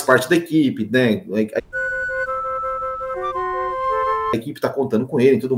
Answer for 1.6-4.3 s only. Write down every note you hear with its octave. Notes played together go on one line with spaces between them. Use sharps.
C5 F#6
C5
C5
C5 E6
C5
C5
C5
C5
E6
F#4
D6
F#4 C6
C5
C5
A4
A4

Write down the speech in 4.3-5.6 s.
equipe tá contando com ele e tudo